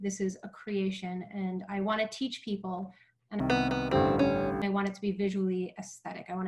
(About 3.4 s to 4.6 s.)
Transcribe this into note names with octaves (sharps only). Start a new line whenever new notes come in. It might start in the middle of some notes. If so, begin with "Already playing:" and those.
Already playing: C2 C3 D#3
B3
B3
A1 G2 D3 G3 C4
C#4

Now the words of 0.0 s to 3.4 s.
this is a creation, and I want to teach people, and